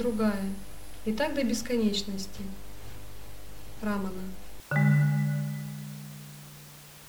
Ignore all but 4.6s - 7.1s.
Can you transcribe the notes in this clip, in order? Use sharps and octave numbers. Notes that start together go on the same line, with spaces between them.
D3 G#3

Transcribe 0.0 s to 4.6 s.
другая, и так до бесконечности. Рамана.